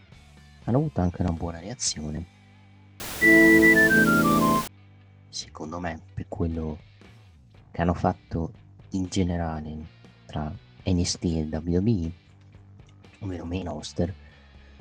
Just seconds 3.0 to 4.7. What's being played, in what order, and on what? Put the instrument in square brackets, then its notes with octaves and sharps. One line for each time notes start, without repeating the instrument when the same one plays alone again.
[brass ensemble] F2 E3 A3 E4 [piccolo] B6
[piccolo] B6
A6
[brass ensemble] E2 C3 E3 A3 D4 [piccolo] G6
[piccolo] F6
D6
C6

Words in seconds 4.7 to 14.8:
secondo me per quello che hanno fatto in generale tra NST e WWE ovvero main roster